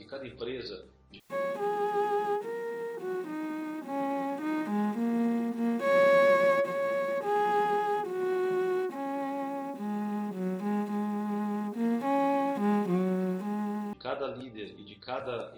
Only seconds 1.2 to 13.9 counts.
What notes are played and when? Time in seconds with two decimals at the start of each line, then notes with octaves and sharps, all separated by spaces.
1.31 C#5
1.59 G#4
2.44 A#4
3.01 F#4
3.28 D#4
3.85 C#4
4.42 D#4
4.70 G#3
4.98 A#3
5.55 A#3
5.83 C#5
6.67 C#5
7.24 G#4
8.08 F#4
8.93 C#4
9.78 G#3
10.35 F#3
10.63 G#3
10.91 G#3
11.76 A#3
12.05 C#4
12.61 G#3
12.89 F#3
13.45 G#3